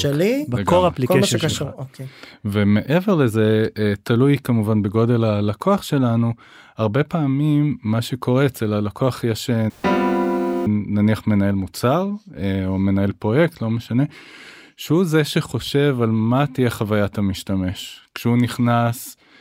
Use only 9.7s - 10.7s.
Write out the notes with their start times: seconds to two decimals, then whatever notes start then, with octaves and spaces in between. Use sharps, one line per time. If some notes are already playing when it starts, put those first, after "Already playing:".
9.83 G3 B3 C4 F4 C5 F5